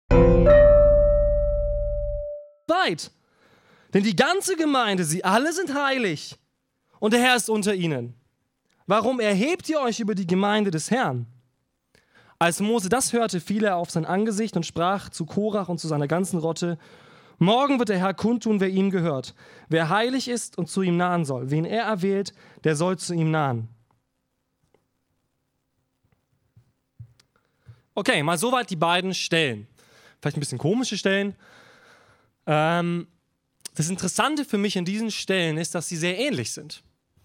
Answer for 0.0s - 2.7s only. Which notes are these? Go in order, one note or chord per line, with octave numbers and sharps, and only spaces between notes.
D1 A1 C3 F3 B4
D5 E6 A#6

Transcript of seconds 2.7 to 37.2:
weit. Denn die ganze Gemeinde, sie alle sind heilig und der Herr ist unter ihnen. Warum erhebt ihr euch über die Gemeinde des Herrn? Als Mose das hörte, fiel er auf sein Angesicht und sprach zu Korach und zu seiner ganzen Rotte, Morgen wird der Herr kundtun, wer ihm gehört, wer heilig ist und zu ihm nahen soll. Wen er erwählt, der soll zu ihm nahen. Okay, mal soweit die beiden Stellen. Vielleicht ein bisschen komische Stellen. Ähm, das Interessante für mich in diesen Stellen ist, dass sie sehr ähnlich sind.